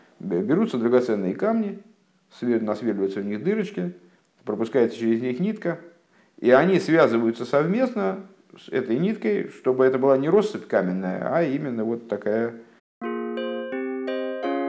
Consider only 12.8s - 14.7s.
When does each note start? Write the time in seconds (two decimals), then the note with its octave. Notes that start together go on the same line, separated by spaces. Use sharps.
13.02 A#3 F4 G#4
13.37 C5
13.72 C4 G4
14.07 C5 D#5
14.43 C#4 F4 G#4 C#5 F5